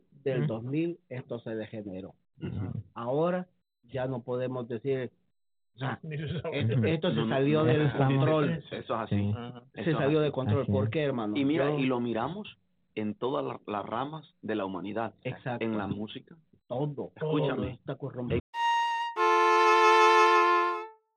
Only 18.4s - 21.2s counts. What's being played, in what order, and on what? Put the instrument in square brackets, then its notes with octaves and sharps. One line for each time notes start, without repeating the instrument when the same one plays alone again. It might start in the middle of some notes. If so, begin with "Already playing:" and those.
[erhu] A#5
[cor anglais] F4 [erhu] A4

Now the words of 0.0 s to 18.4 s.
del Ujú. 2000 esto se degeneró. Ahora ya no podemos decir, se esto, se salió no, del control, Eso es así. Se salió así. de control. Así ¿Por qué, hermano? Y mira, Yo- y lo miramos en todas la- las ramas de la humanidad. Exacto. En la música. todo, Escúchame, todo está corrompido.